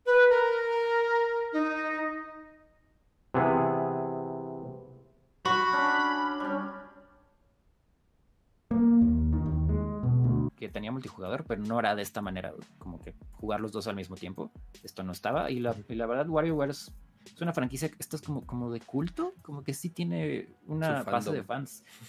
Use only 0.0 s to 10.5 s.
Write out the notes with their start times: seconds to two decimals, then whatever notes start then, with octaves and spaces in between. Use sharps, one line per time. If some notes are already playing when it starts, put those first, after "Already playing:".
0.06 B4
0.30 A#4
1.53 D#4
3.34 C3 E3 B3 G#4
5.45 F#4 B5
5.73 C#4 D4
6.40 G3 C#4
8.71 A#3
9.01 D#2
9.33 D#3
9.46 D#2
9.69 G#3
10.03 B2
10.24 D2